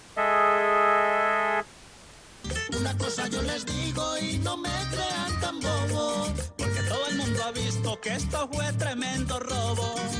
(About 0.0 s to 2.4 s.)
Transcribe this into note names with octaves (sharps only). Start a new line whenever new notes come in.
G#3 G#4 A4 D#5 E5